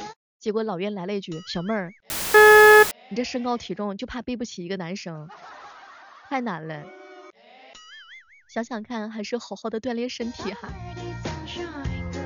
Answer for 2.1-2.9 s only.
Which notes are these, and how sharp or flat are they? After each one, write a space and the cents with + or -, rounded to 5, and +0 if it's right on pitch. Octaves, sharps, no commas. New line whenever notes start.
G#4 +40